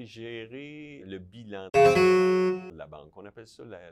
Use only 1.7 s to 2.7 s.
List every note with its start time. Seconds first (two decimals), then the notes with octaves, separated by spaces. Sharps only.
1.74 C#3
1.85 C4
1.96 F#3